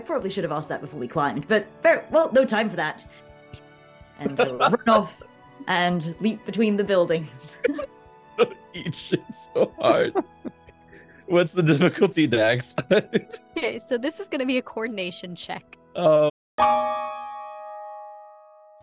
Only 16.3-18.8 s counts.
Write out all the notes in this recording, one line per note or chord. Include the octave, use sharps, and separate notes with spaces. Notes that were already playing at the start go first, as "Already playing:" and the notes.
D#5 G#5 C#6 D6